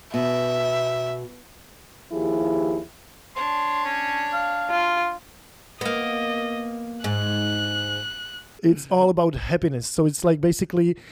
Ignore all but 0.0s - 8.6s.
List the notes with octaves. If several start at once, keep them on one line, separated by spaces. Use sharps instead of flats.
B2 E5
D#2 F3 E4 G4 G#4
D4 C#5 C6
C#4
F5
F4
A#3 B3 D#5
G#2 F#6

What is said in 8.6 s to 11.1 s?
It's all about happiness. So it's like basically